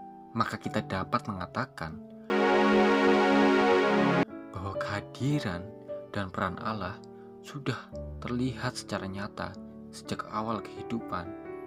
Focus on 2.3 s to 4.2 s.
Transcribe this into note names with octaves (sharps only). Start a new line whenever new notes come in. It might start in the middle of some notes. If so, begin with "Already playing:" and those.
Already playing: G#3 C#4 F#4 A#4
C#3 F3 G#3 C#4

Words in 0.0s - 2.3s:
maka kita dapat mengatakan